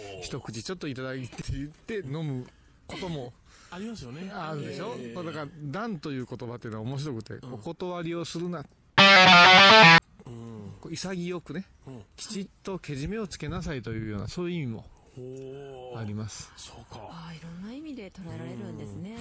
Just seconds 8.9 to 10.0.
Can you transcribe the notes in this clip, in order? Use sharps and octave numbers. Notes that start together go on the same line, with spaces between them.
G3
F#3
F#3
F3
F#3
G3
A3
E3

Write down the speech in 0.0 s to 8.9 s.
一口ちょっといただいて言って飲むこともありますよね。あるでしょ、ええこれだから、断という言葉っていうのは面白くて、お断りをするな。